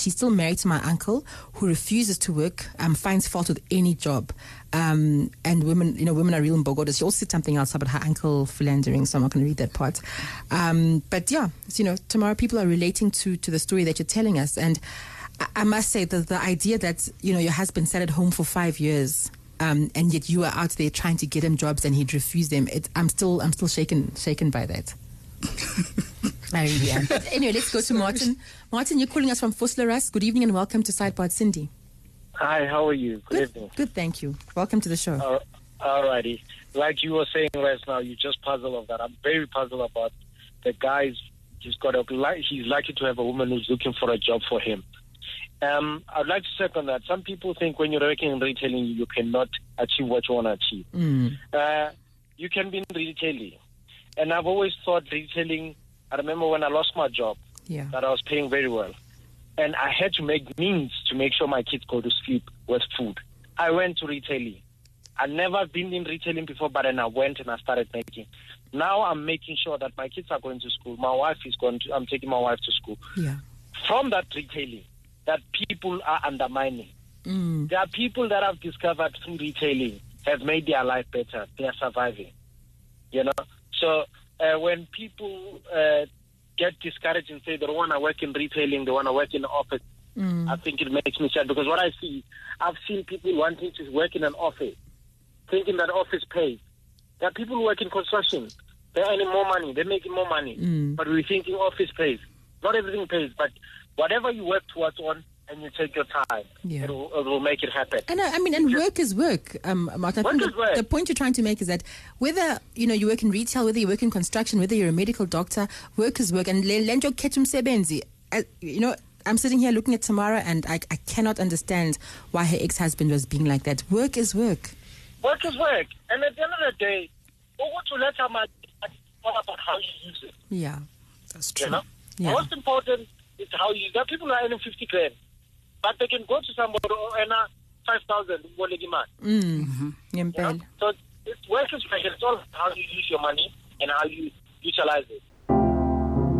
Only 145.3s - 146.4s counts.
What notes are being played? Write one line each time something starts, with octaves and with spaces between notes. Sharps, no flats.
D2 C3 F3 F4 G4
E2 C#3 F3